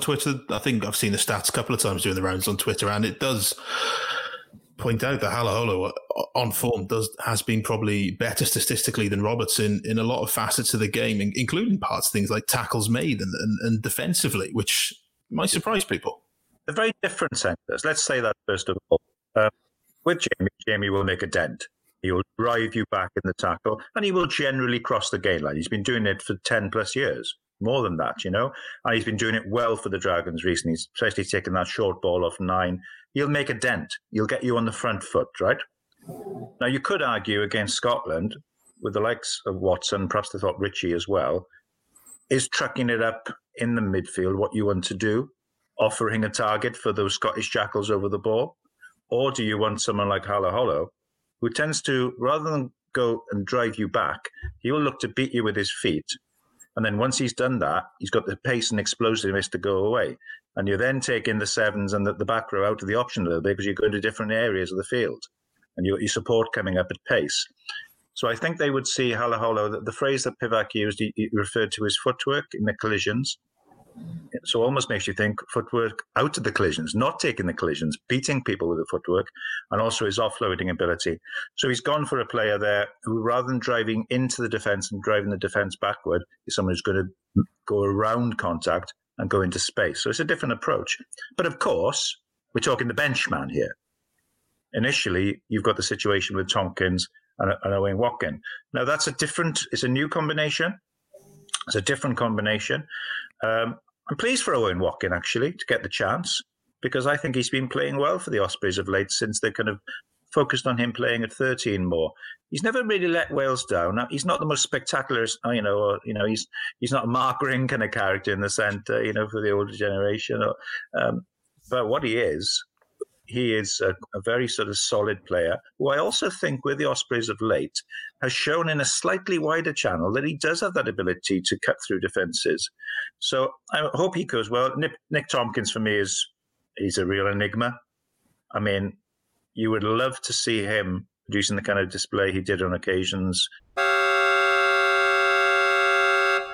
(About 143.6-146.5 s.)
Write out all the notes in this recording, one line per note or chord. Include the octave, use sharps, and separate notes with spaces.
G4 C#5 F5 D#6 E6